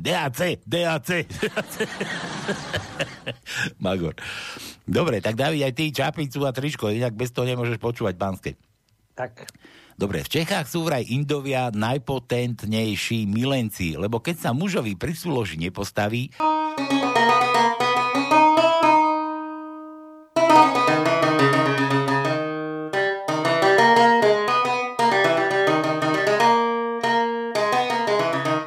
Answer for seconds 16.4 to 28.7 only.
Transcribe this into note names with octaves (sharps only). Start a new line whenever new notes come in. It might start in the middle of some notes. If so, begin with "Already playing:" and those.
Already playing: D#4
C#4
C#4
B3
A#3
B3
B3
A#3
B3
B3
C#4
D#4
E4
D#4
E4
D#4
B3
C#4
B3
D#3
E3
D#3
C#3
D#3
C#3
C#3
C#3
C#3
D#3
G3
D#3
E3
G3
A#3
A#3
G#3
B3
B3
A#3
G3
E3
G3
G3
D#3
D#3
D#3
G3
G#3
A#3
A#3
G#3
B3
A#3
G#3
E3
C#3
D#3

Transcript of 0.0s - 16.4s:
DAC, DAC, DAC. Magor. Dobre, tak David, aj ty čapicu a tričko, inak bez toho nemôžeš počúvať pánske. Tak. Dobre, v Čechách sú vraj Indovia najpotentnejší milenci, lebo keď sa mužovi pri súloži nepostaví,